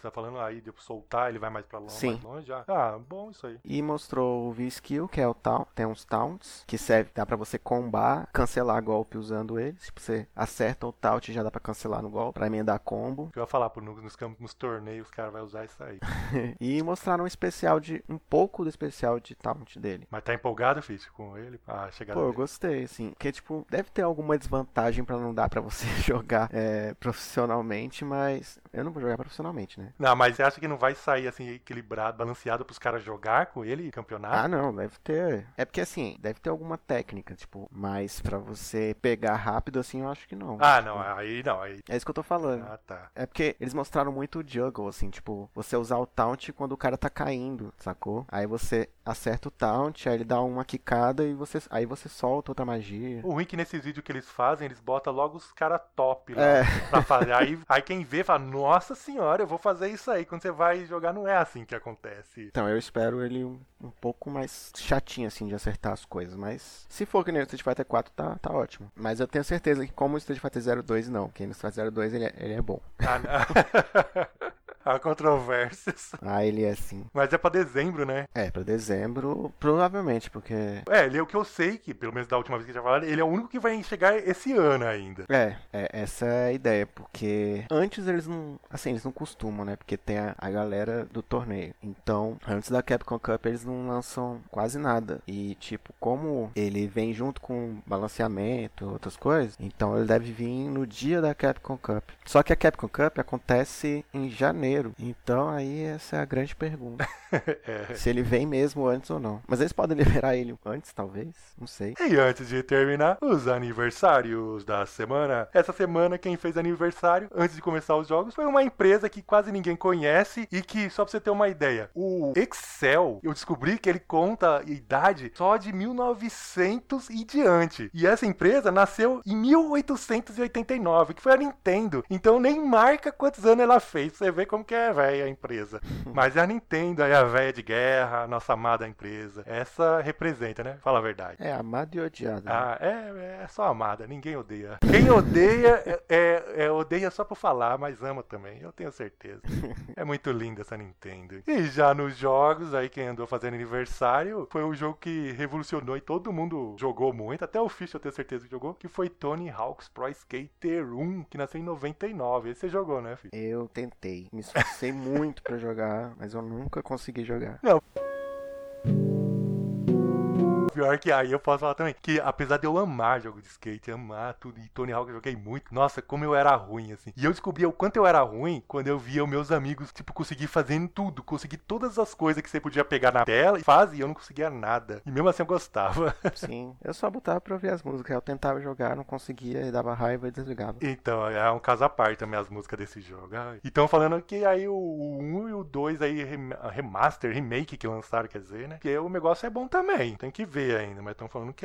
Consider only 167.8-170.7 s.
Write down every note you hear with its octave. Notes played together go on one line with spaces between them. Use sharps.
C#5
A#2 D3 G3
F3 B3 F#4
F#3 F4